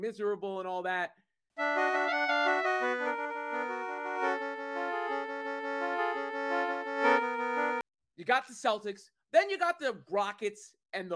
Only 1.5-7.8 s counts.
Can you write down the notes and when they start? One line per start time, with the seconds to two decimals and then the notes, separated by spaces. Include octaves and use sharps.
1.58 D4 E5
1.76 F#4 D#5
1.93 D4 E5
2.07 F5
2.11 D4 F#5
2.28 D4 F5
2.46 F#4 E5
2.64 F#4 D#5
2.81 B3 B4
2.99 D4
3.05 A#4
3.17 D4
3.29 D4 A#4
3.52 B3
3.69 F#4
3.87 D4
4.04 F#4
4.21 C#4 A4
4.40 C#4
4.57 C#4
4.75 F4
4.92 G#4
5.10 C#4
5.28 C#4
5.44 C#4
5.62 C#4
5.81 F4
5.98 G#4
6.15 C#4
6.32 C#4
6.50 F4
6.68 C#4
6.85 C#4
7.03 B3 A#4
7.21 B3
7.38 B3
7.56 D4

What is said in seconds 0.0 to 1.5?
miserable and all that,